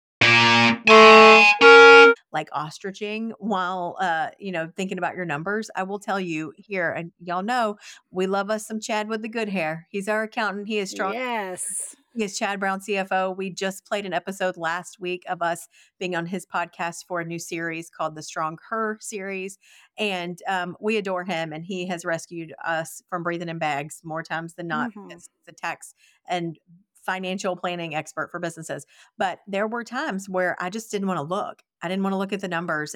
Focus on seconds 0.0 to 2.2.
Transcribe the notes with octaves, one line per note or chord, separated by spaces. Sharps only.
A#2 A#3
A3 G#5 C6
C#4 A#4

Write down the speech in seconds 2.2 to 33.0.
like ostriching while uh you know thinking about your numbers. I will tell you here and y'all know we love us some chad with the good hair. He's our accountant. He is strong. Yes. He is Chad Brown, CFO. We just played an episode last week of us being on his podcast for a new series called the Strong Her series. And um, we adore him, and he has rescued us from breathing in bags more times than not. Mm-hmm. It's the tax and financial planning expert for businesses. But there were times where I just didn't want to look. I didn't want to look at the numbers.